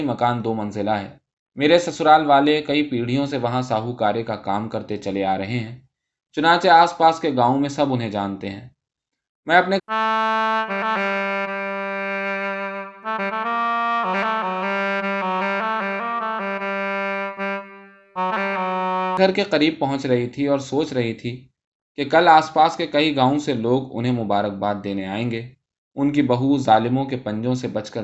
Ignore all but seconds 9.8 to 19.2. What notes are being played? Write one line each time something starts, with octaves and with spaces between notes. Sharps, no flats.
A3
G3
A3
G3
G3
A3
G3
A3
A#3
F#3
G3
A3
F#3
G3
G3
F#3
G3
A3
G3
A#3
A3
G3
G3
G3
F#3
A3
G3
F#3